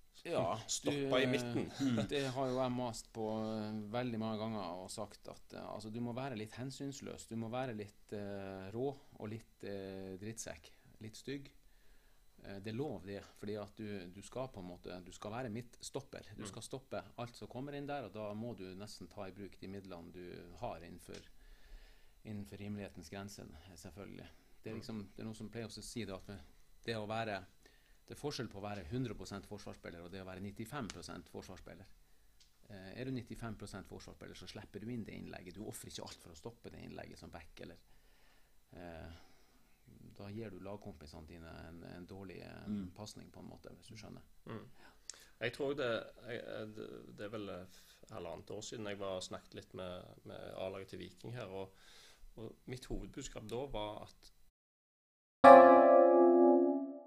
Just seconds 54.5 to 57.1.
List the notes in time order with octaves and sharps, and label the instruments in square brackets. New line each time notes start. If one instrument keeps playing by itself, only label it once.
[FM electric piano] C4 C#4 F4 D5 E5 G#5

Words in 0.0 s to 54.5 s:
Ja, Stoppa i midten. eh, Det har jo jeg mast på eh, veldig mange ganger og sagt at eh, altså, du må være litt hensynsløs. Du må være litt uh, rå og litt uh, drittsekk. Litt stygg. Eh, det er lov, det. fordi at du, du skal på en måte Du skal være midtstopper. Du skal stoppe alt som kommer inn der, og da må du nesten ta i bruk de midlene du har innenfor, innenfor rimelighetens grenser, selvfølgelig. Det er, liksom, det er noen som pleier å si det at det å være det er forskjell på å være 100% forsvarsspiller og det å være 95 forsvarsspiller. Eh, er du 95% forsvarsspiller, så slipper du inn det innlegget. Du ofrer ikke alt for å stoppe det innlegget som back. Eller, eh, da gir du lagkompisene dine en, en dårlig eh, Mm. pasning, på en måte, hvis du skjønner. Jeg tror det, jeg, det- det er vel eh, halvannet år siden jeg var snakket litt med, med A-laget til Viking her. Og, og mitt hovedbudskap da var at